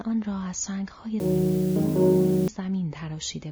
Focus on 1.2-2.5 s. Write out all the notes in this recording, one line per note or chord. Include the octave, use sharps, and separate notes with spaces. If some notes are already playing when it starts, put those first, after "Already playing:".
Already playing: D#2 D#3 F#3
F2 D#3 G#3
F#3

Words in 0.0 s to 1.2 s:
آن را از سنگهای